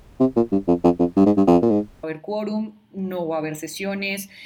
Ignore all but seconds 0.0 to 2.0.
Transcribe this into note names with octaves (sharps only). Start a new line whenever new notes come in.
C3
A#2
G2
F2
F2
F2
G2
G#2
G2
F2
A#2
G#2